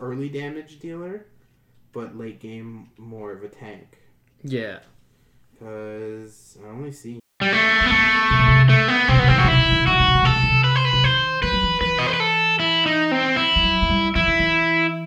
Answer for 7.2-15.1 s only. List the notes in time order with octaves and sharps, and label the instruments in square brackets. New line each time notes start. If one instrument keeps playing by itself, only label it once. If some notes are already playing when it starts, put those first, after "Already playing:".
[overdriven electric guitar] G3
A3
[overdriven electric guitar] B3 [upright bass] C4
[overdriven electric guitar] A3 [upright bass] B3
[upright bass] C3
B2
C3
[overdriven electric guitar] A3
B3
[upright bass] C3 [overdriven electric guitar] C4
[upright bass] D#3
[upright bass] C3 [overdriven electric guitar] B3
[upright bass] D#3 [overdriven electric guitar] C4
[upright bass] C3 [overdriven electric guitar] F#4
[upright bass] D#3
[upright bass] C3 [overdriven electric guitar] E4
[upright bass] D#3
C3
D#3
C3
[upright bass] D#3 [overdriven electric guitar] F#4
[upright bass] C3
D#3
C3
D#3
C3
[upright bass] D#3 [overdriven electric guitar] A4
[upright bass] C3
D#3
C3
[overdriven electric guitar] B4
C5
B4
[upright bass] C3
[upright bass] D#3 [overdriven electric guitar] C5
[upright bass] E3 [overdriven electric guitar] B4
[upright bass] F#3
E3
[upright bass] E3 [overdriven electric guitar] B4
[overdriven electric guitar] D#5
C5
B4
A4
E4
D#4
C4
E4
[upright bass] G3
F#3
A3
G3
[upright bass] E3 [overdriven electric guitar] E4
[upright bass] D#3
E3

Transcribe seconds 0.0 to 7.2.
early damage dealer, but late game more of a tank. Yeah. Cause I only see